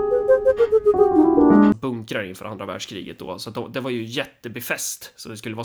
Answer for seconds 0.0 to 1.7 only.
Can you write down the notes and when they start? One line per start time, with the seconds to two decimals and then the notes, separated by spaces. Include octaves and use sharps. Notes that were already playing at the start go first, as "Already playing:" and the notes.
Already playing: G4 G#4
0.11 B4
0.28 C5
0.45 C5
0.59 A#4
0.72 A4
0.85 G#4
0.94 F#4
0.98 G4 G#4
1.11 D#4 F4
1.24 E4
1.33 A#3 D4
1.50 G#3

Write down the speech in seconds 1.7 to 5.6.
bunkrar inför andra världskriget då, så då, det var ju jättebefäst, så det skulle vara